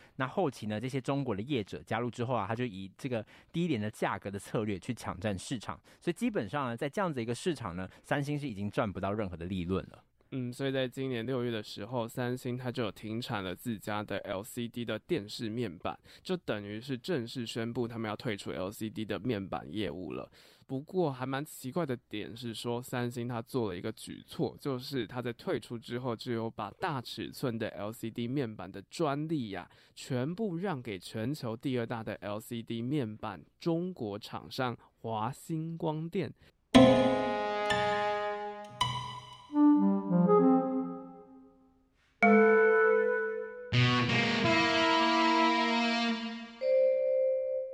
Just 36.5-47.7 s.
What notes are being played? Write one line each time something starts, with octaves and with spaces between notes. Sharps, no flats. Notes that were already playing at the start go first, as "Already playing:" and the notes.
G#3 B3 C4 E5
A5
B5
D4
G3
F3
G#4
C4
G#3 A4 B4
B2
G#3 A#3
A#3 E4
C5 D5